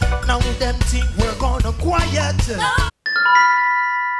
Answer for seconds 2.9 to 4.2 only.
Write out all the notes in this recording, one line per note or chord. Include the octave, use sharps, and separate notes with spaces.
A6
F6
B5
B6